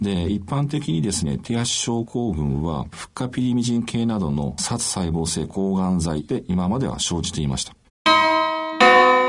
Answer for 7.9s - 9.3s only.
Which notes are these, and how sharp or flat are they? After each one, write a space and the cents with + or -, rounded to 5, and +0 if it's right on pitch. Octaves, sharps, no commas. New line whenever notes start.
D#4 +40 C6 -20
B3 +45 F#4 -20